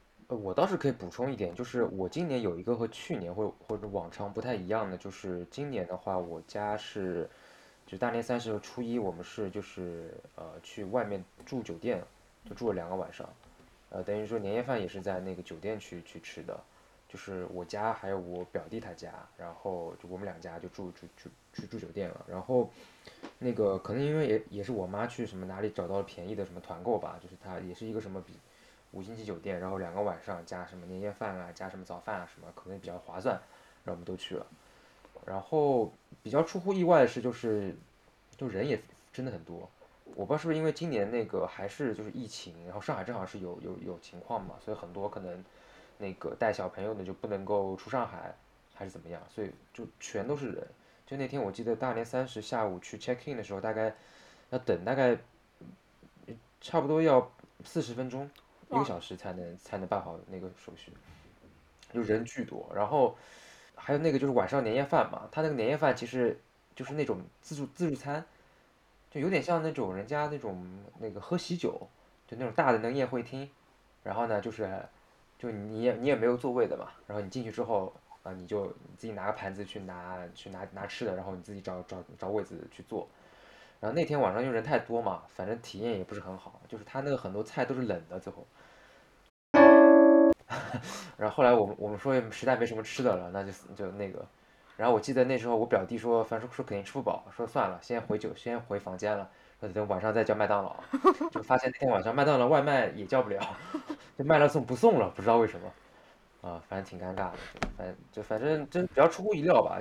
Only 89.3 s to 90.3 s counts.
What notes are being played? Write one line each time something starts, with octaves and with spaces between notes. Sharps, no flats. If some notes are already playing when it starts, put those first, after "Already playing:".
C#4 D4 E4 C#5 D5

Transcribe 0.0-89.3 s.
呃，我倒是可以补充一点，就是我今年有一个和去年或或者往常不太一样的，就是今年的话，我家是，就大年三十和初一，我们是就是呃去外面住酒店，就住了两个晚上，呃，等于说年夜饭也是在那个酒店去去吃的，就是我家还有我表弟他家，然后就我们两家就住住住去住酒店了，然后那个可能因为也也是我妈去什么哪里找到了便宜的什么团购吧，就是他也是一个什么比。五星级酒店，然后两个晚上加什么年夜饭啊，加什么早饭啊，什么可能比较划算，然后我们都去了。然后比较出乎意外的是，就是就人也真的很多。我不知道是不是因为今年那个还是就是疫情，然后上海正好是有有有情况嘛，所以很多可能那个带小朋友的就不能够出上海，还是怎么样，所以就全都是人。就那天我记得大年三十下午去 check in 的时候，大概 要等大概差不多要四十分钟。一个小时才能才能办好那个手续，就人巨多。然后还有那个就是晚上年夜饭嘛，他那个年夜饭其实就是那种自助自助餐，就有点像那种人家那种那个喝喜酒，就那种大的那个宴会厅。然后呢，就是就你也你也没有座位的嘛，然后你进去之后啊，你就你自己拿个盘子去拿去拿拿吃的，然后你自己找找找位子去坐。然后那天晚上因为人太多嘛，反正体验也不是很好，就是他那个很多菜都是冷的，最后。